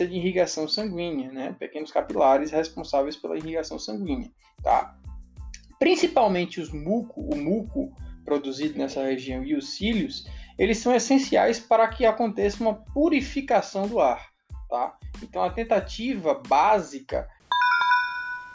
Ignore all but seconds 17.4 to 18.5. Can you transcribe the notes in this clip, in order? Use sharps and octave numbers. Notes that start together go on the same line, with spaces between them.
B5
F#6
F6
B5
F#6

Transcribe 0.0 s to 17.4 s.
de irrigação sanguínea, né? Pequenos capilares responsáveis pela irrigação sanguínea, tá? Principalmente os muco, o muco produzido nessa região e os cílios, eles são essenciais para que aconteça uma purificação do ar. Tá? Então a tentativa básica